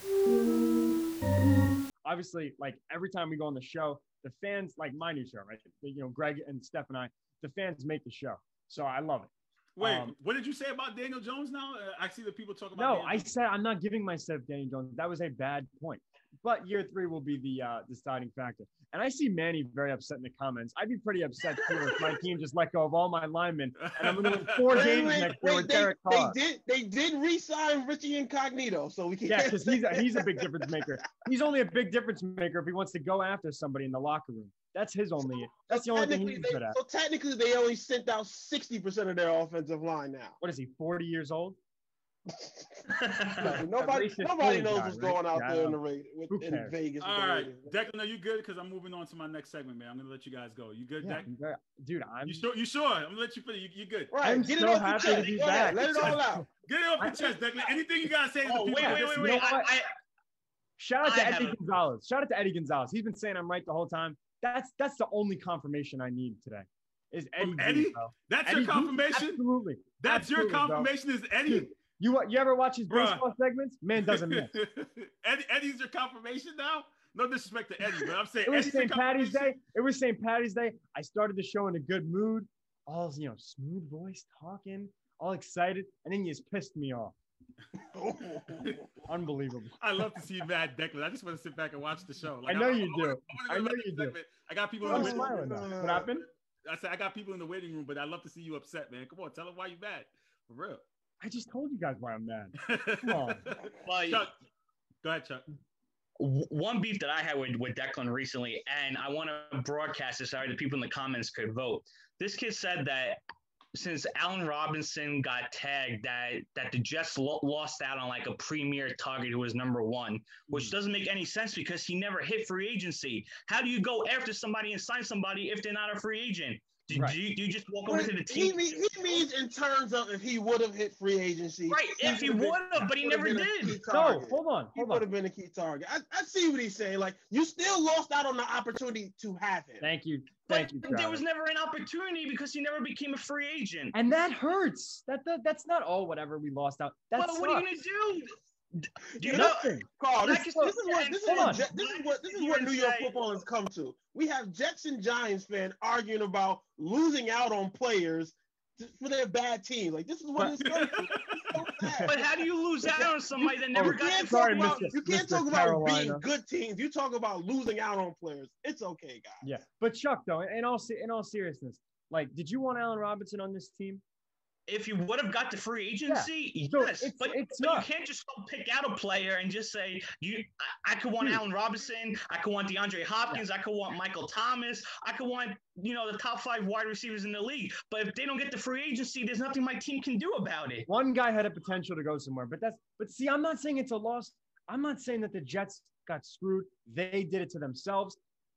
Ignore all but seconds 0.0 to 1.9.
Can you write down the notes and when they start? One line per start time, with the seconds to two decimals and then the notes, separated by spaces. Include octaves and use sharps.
0.01 G4
0.26 A#3
0.45 E4
1.22 G2 C4 D5 A#5
1.41 C#4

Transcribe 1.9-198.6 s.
Obviously, like every time we go on the show, the fans like my new show, right? You know, Greg and Steph and I, the fans make the show, so I love it. Wait, Um, what did you say about Daniel Jones now? Uh, I see the people talking about No, Daniel I said I'm not giving myself Daniel Jones. That was a bad point. But year three will be the uh, deciding factor. And I see Manny very upset in the comments. I'd be pretty upset too if my team just let go of all my linemen and I'm going to win four Wait, games wait, next year with they, Derek they did they did re-sign Richie Incognito, so we can Yeah, because he's a, he's a big difference maker. He's only a big difference maker if he wants to go after somebody in the locker room. That's his only. That's the only thing he's good at. so technically they only sent out 60% of their offensive line now. What is he? Forty years old? nobody nobody knows guy, what's going out Yeah, there in the know. With, in? Vegas. with All the right, Raiders. Declan, are you good? Because I'm moving on to my next segment, man. I'm gonna let you guys go. You good, Yeah, Deck? Dude. I'm. You sure? You sure? I'm gonna let you finish. You, you good? Right, I'm get so it off happy your to chest. be Go ahead, let it all out. Get it off your chest, Declan. Anything you gotta say to oh, the Oh, wait, wait, wait, wait. I. I, Shout out I to have Eddie a- Gonzalez. Shout out to Eddie Gonzalez. He's been saying I'm right the whole time. That's that's the only confirmation I need today. Is Eddie? Eddie? That's Eddie your confirmation. Absolutely. That's your Absolutely, bro. confirmation. Is Eddie? You you ever watch his Bruh. baseball segments? Man doesn't miss. Eddie, Eddie's your confirmation now. No disrespect to Eddie, but I'm saying It was St. Patty's? Day. It was St. Patty's Day. I started the show in a good mood, all you know, smooth voice talking, all excited, and then you just pissed me off. Unbelievable. I love to see mad, Declan. I just want to sit back and watch the show. I know I'm- you I'm do. I'm I know you do. segment. I got people in I'm the waiting smiling room. What happened? I said I got people in the waiting room, but I love to see you upset, man. Come on, tell them why you mad. For real. I just told you guys why I'm mad. Come on. well, Chuck, go ahead, Chuck. one beef that I had with, with Declan recently, and I want to broadcast this so the people in the comments could vote. This kid said that since Allen Robinson got tagged, that that the Jets lo- lost out on like a premier target who was number one, which hmm. doesn't make any sense because he never hit free agency. How do you go after somebody and sign somebody if they're not a free agent? Do, Right. do, you, do you just walk over to the team? mean- he means in terms of if he would have hit free agency. Right, if he would've but he never did. key No, target. hold on, He would have been a key target. I, I see what he's saying. Like you still lost out on the opportunity to have him. Thank you, But thank you. there was never an opportunity because he never became a free agent. and that hurts. That, that that's not all. Whatever we lost out. That Well, what are you gonna do? Do you You know? Nothing. Carl, this, Like this I is what this is Hold what, on. Jet- this is what this is what New York football has come to. We have Jets and Giants fan arguing about losing out on players for their bad team. Like this is what it's come to. It's so. But how do you lose out on somebody that never Oh, you got can't sorry, talk about Mr. you can't Mr. talk about being good teams. You talk about losing out on players. It's okay, guys. Yeah, but Chuck, though, in all in all seriousness, like, did you want Allen Robinson on this team? If you would have got the free agency, So yes, it's- but, it's but you can't just go pick out a player and just say you. I, I could want Dude. Allen Robinson, I could want DeAndre Hopkins, I could want Michael Thomas, I could want you know the top five wide receivers in the league. But if they don't get the free agency, there's nothing my team can do about it. One guy had a potential to go somewhere, but that's but see, I'm not saying it's a loss. I'm not saying that the Jets got screwed. They did it to themselves.